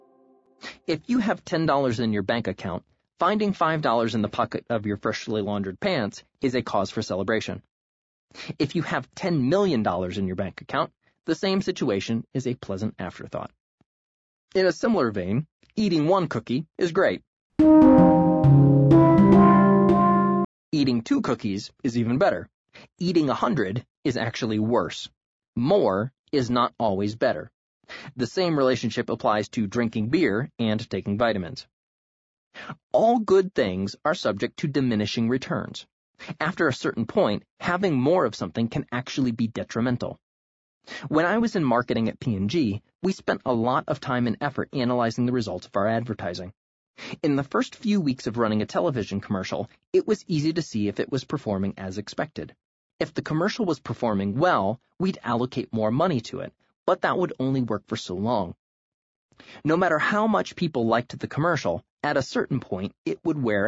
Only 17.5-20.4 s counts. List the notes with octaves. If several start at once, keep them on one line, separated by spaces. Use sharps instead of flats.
D#4
C4
F3
C#3
E4
G3
F4
F4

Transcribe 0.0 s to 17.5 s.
If you have $10 in your bank account, finding $5 in the pocket of your freshly laundered pants is a cause for celebration. If you have $10 million in your bank account, the same situation is a pleasant afterthought. In a similar vein, eating one cookie is great.